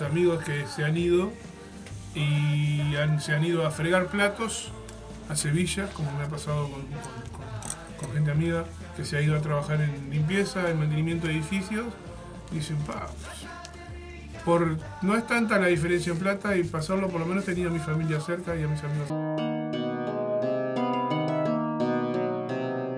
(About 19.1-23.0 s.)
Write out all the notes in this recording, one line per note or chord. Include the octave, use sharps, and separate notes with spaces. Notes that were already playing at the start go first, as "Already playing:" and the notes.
Already playing: D#3 B3 G5
A#3 F#5
B2 F#5
G#3
C3
B3 F5
F5
D#3 F#5
E5
A#3
B2
F#3
C3